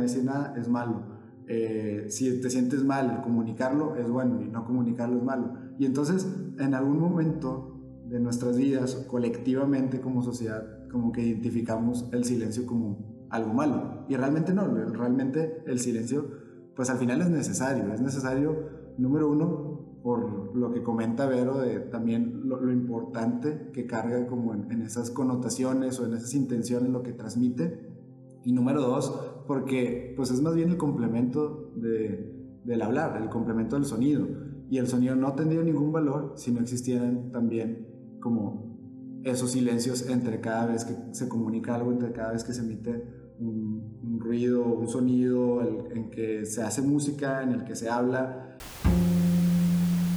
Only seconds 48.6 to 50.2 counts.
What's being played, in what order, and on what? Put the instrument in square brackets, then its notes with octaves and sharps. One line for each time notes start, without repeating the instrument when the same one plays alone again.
[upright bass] F#2 F3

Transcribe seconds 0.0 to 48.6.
decir nada es malo. Eh, si te sientes mal, comunicarlo es bueno y no comunicarlo es malo. Y entonces, en algún momento de nuestras vidas, colectivamente como sociedad, como que identificamos el silencio como algo malo. Y realmente no, realmente el silencio, pues al final es necesario. Es necesario, número uno, por lo que comenta Vero de también lo, importante que carga como en, esas connotaciones o en esas intenciones lo que transmite. Y número dos, porque pues es más bien el complemento de, del hablar, el complemento del sonido. Y el sonido no tendría ningún valor si no existieran también como esos silencios entre cada vez que se comunica algo, entre cada vez que se emite un, ruido, un sonido, en que se hace música, en el que se habla